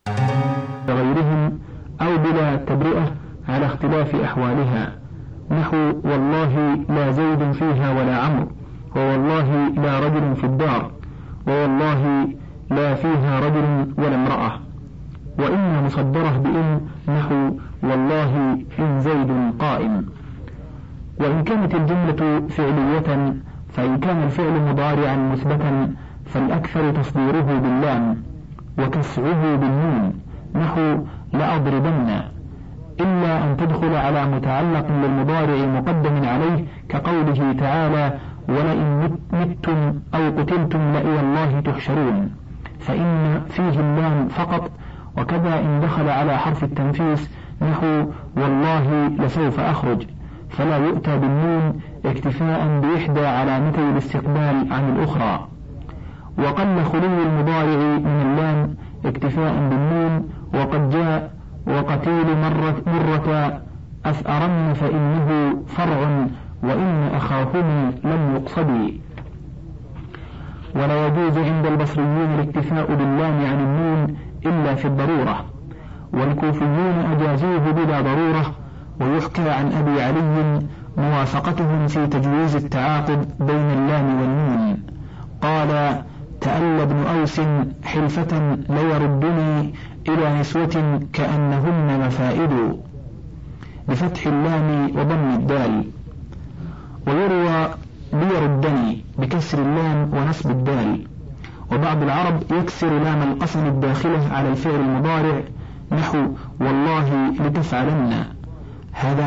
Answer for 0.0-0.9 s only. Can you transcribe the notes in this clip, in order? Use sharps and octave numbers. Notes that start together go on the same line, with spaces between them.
G#2
C3
C#3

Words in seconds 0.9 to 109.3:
غيرهم أو بلا تبرئة على اختلاف أحوالها. نحو والله لا زيد فيها ولا عمرو. ووالله لا رجل في الدار ووالله لا فيها رجل ولا امرأة. وإن مصدره بإن نحو والله إن زيد قائم. وإن كانت الجملة فعلية فإن كان الفعل مضارعا مثبتا فالأكثر تصديره باللام وكسعه بالنون. نحو لأضربن إلا أن تدخل على متعلق للمضارع مقدم عليه كقوله تعالى ولئن متم أو قتلتم لإلى الله تحشرون. فإن فيه اللام فقط وكذا إن دخل على حرف التنفيس نحو والله لسوف أخرج. فلا يؤتى بالنون اكتفاء بإحدى علامتي الاستقبال عن الأخرى. وقل خلو المضارع من اللام اكتفاء بالنون وقد جاء وقتيل مرة, مرة أثأرن فإنه فرع وإن أخاهما لم يقصدي. ولا يجوز عند البصريين الاكتفاء باللام عن النون إلا في الضرورة والكوفيون أجازوه بلا ضرورة ويحكى عن أبي علي موافقتهم في تجويز التعاقب بين اللام والنون. قال تألى ابن أوس حلفة ليردني إلى نسوة كأنهن مفائد. بفتح اللام وضم الدال. ويروى ليردني بكسر اللام ونصب الدال. وبعض العرب يكسر لام القسم الداخلة على الفعل المضارع نحو والله لتفعلن. هذا